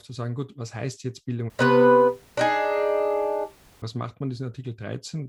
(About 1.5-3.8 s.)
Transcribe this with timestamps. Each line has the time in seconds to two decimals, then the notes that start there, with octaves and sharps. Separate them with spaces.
1.59 C3 B3 B4
2.37 D4 D#4 G#4